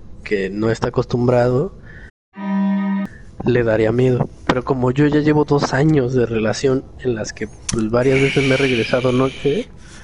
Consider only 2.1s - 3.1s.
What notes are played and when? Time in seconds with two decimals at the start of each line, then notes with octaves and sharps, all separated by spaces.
2.34 G3 D#4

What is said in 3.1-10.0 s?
le daría miedo. Pero como yo ya llevo dos años de relación en las que pues, varias veces me he regresado noche,